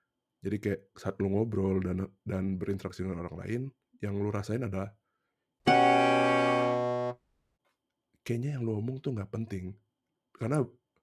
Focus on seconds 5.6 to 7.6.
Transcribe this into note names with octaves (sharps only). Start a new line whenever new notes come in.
B2 C#4 G4 F#5